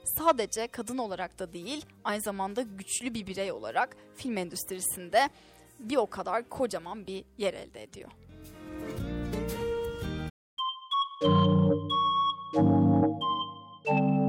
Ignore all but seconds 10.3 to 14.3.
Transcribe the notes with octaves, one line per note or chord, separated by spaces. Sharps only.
C6
C#6
G2 D#3 F#3 C6
C#6
G#2 D#3 F#3 A#3 C#4
C6
D3 G3 C4 A5